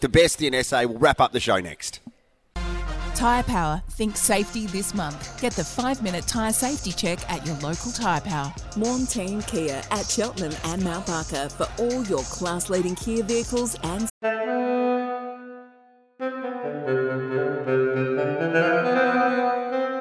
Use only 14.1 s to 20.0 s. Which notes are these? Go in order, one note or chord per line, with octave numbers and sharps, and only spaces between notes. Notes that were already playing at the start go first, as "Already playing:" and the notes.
A3
B3
C4
B3
D3
C3
C3
C3
D3
C3
C3
D3
E3
E3
F3
B3
C4
B3
C4
B3
C4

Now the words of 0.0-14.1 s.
The best in SA. We'll wrap up the show next. Tyre Power, think safety this month. Get the five minute tyre safety check at your local Tyre Power. Montane Kia at Cheltenham and Mount Barker for all your class leading Kia vehicles and